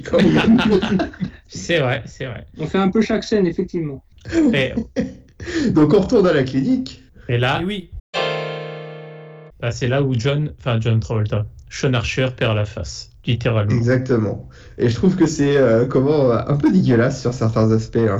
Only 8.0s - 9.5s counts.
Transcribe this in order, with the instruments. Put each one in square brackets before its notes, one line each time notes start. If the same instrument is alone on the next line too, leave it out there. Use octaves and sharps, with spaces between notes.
[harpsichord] D#3 A3 F4 G4 C5 D5